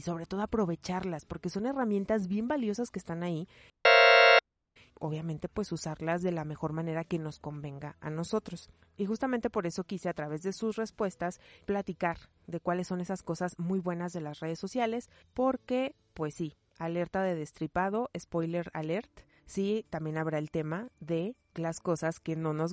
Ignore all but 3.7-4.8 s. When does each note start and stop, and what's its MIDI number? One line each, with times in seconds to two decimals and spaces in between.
3.85 4.38 70
3.85 4.38 72
3.85 4.38 73
3.85 4.38 76
3.85 4.38 77